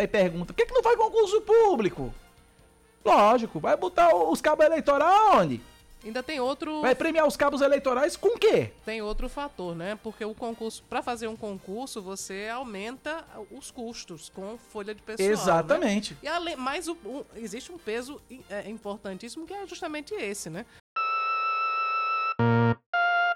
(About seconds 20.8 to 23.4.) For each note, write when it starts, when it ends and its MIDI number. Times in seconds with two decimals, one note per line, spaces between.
20.96 22.32 88
22.39 22.72 46
22.94 23.32 77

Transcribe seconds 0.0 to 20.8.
Aí pergunta, por que, que não faz concurso público? Lógico, vai botar os cabos eleitorais onde? Ainda tem outro. Vai premiar os cabos eleitorais com quê? Tem outro fator, né? Porque o concurso, para fazer um concurso, você aumenta os custos com folha de pessoal. Né? Exatamente. Né? E além, mas o, o, existe um peso é, importantíssimo que é justamente esse, né?